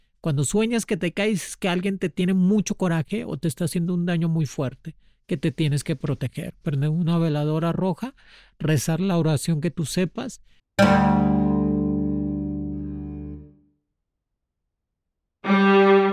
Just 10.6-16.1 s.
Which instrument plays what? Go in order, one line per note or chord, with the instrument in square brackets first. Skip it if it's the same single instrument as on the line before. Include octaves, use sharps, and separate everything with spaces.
[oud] D2 G3
[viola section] G3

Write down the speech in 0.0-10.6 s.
Cuando sueñas que te caes, que alguien te tiene mucho coraje o te está haciendo un daño muy fuerte, que te tienes que proteger. Prender una veladora roja, rezar la oración que tú sepas